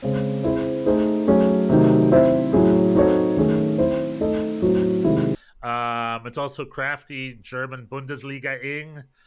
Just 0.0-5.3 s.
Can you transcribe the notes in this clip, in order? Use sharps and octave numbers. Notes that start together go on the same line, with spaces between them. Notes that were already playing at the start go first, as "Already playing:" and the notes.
C#3 G#3 C4
C4 E4 G#4 C5
A3 D#4 G#4 C5
F#3 A3 C#4 G#4
C3 D#3 F#3 A3 D#4
C4 E4 C5 E5
A2 F#3 C#4 E4 G#4
C4 D#4 F#4 A4 C#5
D#3 A3 C#4 G#4
C4 E4 C5
A3 D#4 A4 D#5
A2 F#3 C4 F#4
C3 D#3 G#3 C4 E4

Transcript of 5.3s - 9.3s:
Um, it's also crafty German Bundesliga ing